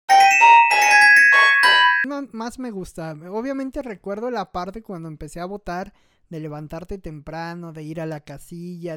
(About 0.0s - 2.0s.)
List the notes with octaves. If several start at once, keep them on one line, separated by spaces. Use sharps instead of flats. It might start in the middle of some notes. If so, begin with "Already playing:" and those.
G5 A#6 C#7
B6 D#7
C#7 E7
A#5
G#5 B6 D#7
A#6 C#7
G#6 B6
G#6 B6
A#6 C#7
C#6
B5 G6 A#6